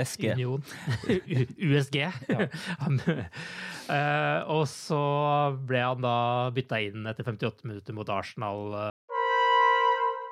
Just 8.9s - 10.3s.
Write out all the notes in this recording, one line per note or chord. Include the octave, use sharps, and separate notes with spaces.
A#4 C5 B5